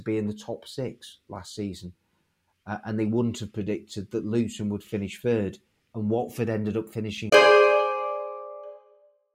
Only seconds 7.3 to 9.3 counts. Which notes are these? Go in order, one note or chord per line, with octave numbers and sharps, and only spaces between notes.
G#4 C5 D5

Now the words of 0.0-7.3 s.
be in the top six last season. Uh, and they wouldn't have predicted that Luton would finish third. And Watford ended up finishing